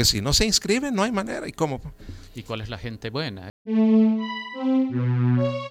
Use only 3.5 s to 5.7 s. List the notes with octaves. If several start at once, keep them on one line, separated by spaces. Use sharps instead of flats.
A3
B5
C4
B2
C#5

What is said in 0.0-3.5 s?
si no se inscribe no hay manera. ¿Y cómo? ¿Y cuál es la gente buena?